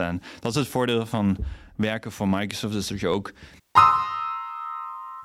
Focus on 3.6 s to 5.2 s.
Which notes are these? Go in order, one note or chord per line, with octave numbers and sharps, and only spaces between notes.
A#5 C6 D#6 E6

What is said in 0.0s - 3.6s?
En dat is het voordeel van werken voor Microsoft, is dat je ook